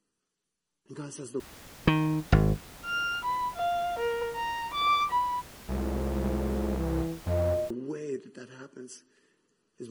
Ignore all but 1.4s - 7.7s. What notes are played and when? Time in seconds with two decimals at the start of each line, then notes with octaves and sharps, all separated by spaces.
1.87 D#3
2.32 G#1
2.85 F6
3.25 B5
3.56 F5
3.99 A#4
4.35 A#5
4.74 D6
5.11 B5
5.69 C2 A2 F3 G#3
6.76 E3
7.26 F2 B2 F4 D#5